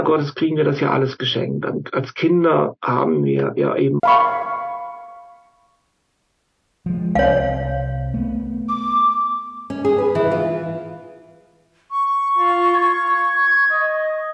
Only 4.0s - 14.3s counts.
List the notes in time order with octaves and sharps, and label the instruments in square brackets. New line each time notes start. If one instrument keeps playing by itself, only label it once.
[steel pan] F5 B5 C#6
[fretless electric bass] F3 G#3
[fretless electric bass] C2 F3 C4 [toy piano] C#5 F5
[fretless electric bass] A3 B3
[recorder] D6
[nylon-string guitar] C#4
G#4
B4
E3
F4
[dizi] C#6
[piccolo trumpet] F4
G#6
D#5